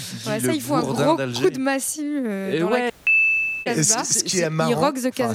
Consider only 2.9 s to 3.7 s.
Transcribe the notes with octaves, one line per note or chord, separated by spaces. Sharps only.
E7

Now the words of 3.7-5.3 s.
la Et ce, Casbah. ce qui est marrant, rock the enfin, Casbah.